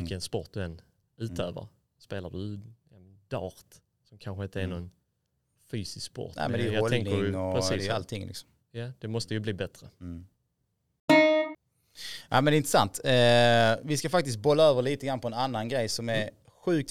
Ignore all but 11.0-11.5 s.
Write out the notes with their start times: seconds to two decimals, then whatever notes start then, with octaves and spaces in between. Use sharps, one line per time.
11.09 D#4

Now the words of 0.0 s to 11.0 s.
vilken sport du än utövar. Spelar du dart som kanske inte är Mm. någon fysisk sport. Nej men det är jag hållning tänker ju- och precis, det är allting liksom. Ja, det måste ju bli bättre. Mm.